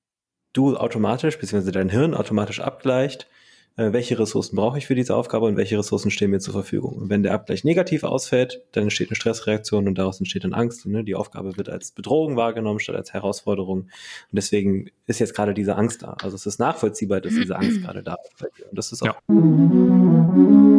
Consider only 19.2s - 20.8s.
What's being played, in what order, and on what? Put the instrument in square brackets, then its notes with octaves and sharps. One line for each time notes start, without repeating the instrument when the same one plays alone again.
[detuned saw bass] G#3 [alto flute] E4
[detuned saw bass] E3 [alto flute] D#4
[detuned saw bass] D#3 [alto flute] B3
[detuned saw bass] E3 [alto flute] C#4
[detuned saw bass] F#3 [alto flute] B3
[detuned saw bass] F#3
[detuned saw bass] E3 [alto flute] A#3
[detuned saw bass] F#3
[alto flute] C#4
[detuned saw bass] G#3 [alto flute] C#4